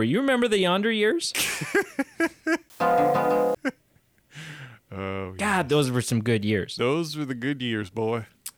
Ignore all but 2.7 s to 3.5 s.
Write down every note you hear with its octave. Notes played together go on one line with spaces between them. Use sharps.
F3 G#3 B3 F4
D3
F3 G#3 B3 F4
G#3